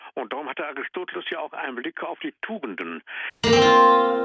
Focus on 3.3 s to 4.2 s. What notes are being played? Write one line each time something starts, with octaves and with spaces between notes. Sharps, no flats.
A#3
C4
F4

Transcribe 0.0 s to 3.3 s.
Und darum hatte Aristoteles ja auch einen Blick auf die Tugenden,